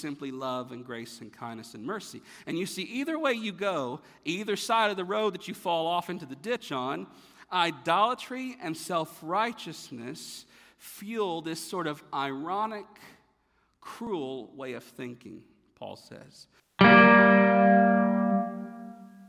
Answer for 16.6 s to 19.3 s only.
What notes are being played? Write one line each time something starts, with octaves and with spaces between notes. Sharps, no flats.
G3 A#3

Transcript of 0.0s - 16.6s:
simply love and grace and kindness and mercy. And you see, either way you go, either side of the road that you fall off into the ditch on, idolatry and self righteousness fuel this sort of ironic, cruel way of thinking. Paul says